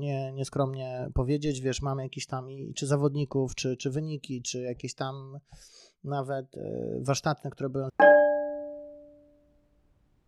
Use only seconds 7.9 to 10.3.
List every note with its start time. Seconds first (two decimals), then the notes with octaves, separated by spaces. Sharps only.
8.00 D4 D5